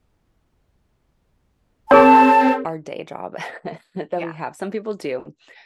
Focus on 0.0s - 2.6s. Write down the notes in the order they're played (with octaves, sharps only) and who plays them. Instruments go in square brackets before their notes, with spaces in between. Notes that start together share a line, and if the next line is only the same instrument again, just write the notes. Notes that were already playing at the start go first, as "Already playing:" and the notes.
[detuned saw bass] C4 [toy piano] G#4 A#4 C#5 [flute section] A5